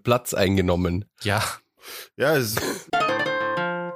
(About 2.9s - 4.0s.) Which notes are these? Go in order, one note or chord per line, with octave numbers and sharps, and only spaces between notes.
A3 F5
D#5
A2 C5
D5
A2 C5
A2
F3